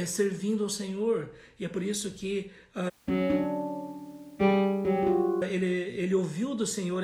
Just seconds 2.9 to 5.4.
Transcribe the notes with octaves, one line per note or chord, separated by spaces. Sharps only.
F#3 C#4
D4
G3 G#4
F#3 G4
F4
F#4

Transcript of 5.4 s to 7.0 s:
ele, ele ouviu do Senhor